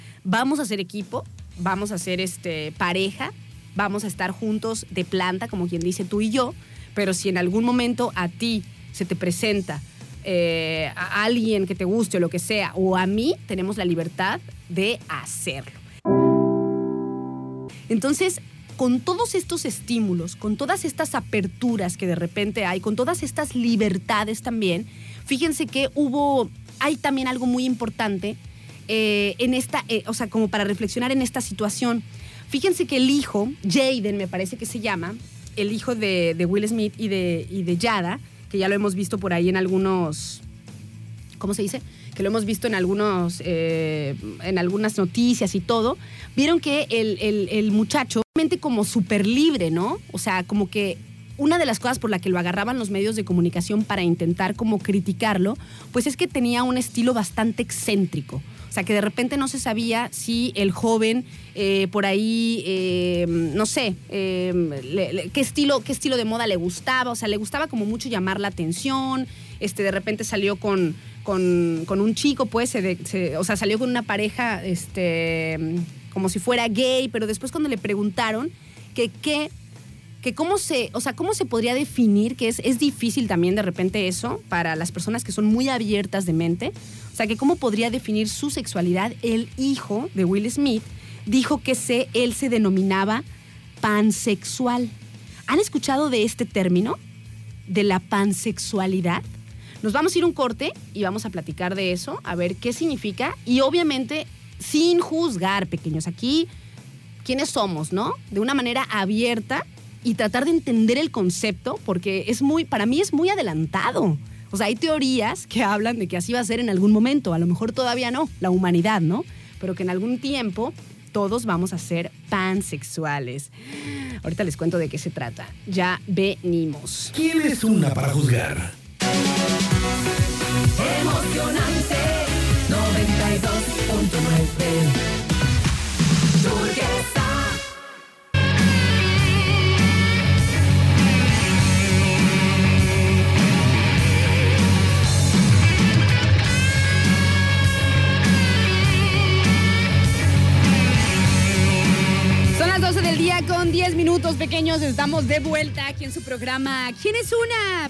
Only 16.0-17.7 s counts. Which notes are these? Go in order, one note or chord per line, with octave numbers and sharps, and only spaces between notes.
C3 G3 E4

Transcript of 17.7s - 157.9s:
Entonces, con todos estos estímulos, con todas estas aperturas que de repente hay, con todas estas libertades también, fíjense que hubo, hay también algo muy importante eh, en esta, eh, o sea, como para reflexionar en esta situación. Fíjense que el hijo, Jaden me parece que se llama, el hijo de, Will Smith y de, y de Yada, que ya lo hemos visto por ahí en algunos, ¿cómo se dice? que lo hemos visto en, algunos, eh, en algunas noticias y todo, vieron que el, el, el muchacho, como súper libre, ¿no? O sea, como que una de las cosas por la que lo agarraban los medios de comunicación para intentar como criticarlo, pues es que tenía un estilo bastante excéntrico. Sea, que de repente no se sabía si el joven eh, por ahí, eh, no sé, qué, estilo, qué estilo de moda le gustaba. O sea, le gustaba como mucho llamar la atención. Este, de repente salió con, con, un chico, pues, o sea, salió con una pareja, este, como si fuera gay, pero después cuando le preguntaron que qué que cómo se, o sea, cómo se podría definir, que es, es difícil también de repente eso para las personas que son muy abiertas de mente, sea, que cómo podría definir su sexualidad, el hijo de Will Smith dijo que él se denominaba pansexual. ¿Han escuchado de este término? ¿De la pansexualidad? Nos vamos a ir un corte y vamos a platicar de eso, a ver qué significa y obviamente sin juzgar, pequeños. Aquí, ¿quiénes somos, no? De una manera abierta y tratar de entender el concepto porque es muy, para mí es muy adelantado. O sea, hay teorías que hablan de que así va a ser en algún momento, a lo mejor todavía no, la humanidad, ¿no? Pero que en algún tiempo todos vamos a ser pansexuales. Ahorita les cuento de qué se trata. Ya venimos. ¿Quién es una para juzgar? Emocionante 92.9 con 10 minutos pequeños. Estamos de vuelta aquí en su programa ¿Quién es una?